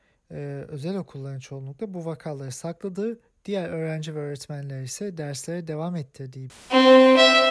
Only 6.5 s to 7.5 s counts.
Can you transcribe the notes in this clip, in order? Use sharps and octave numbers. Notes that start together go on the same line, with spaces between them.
C4
E5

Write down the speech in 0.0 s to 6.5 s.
e, özel okulların çoğunlukla bu vakaları sakladığı Diğer öğrenci ve öğretmenler ise derslere devam ettirdiği